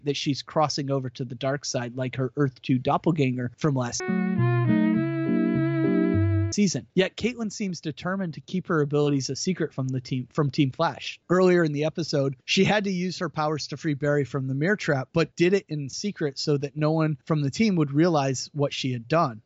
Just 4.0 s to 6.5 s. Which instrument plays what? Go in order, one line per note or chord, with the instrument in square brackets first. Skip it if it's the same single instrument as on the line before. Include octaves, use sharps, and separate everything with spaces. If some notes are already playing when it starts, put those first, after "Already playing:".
Already playing: [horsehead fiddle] F#4
[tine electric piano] F#3 A3
[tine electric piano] B2 [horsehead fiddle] F4
[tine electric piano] F#3 A3 [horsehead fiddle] D#4
[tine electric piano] C#3 [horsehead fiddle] E4
[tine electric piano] F#3 A#3 D4 G4
C#3
F#3 A#3 D4 G4
G2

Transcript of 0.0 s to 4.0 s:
that she's crossing over to the dark side like her Earth 2 doppelganger from last